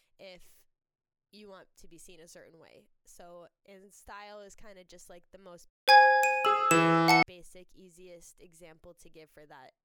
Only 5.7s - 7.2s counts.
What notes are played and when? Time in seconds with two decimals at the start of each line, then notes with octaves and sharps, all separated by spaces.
5.88 C5 G#5 G#6
6.23 D#7
6.45 G#4 E6 F#7
6.71 E3 E7
7.08 F#5 A5 C#7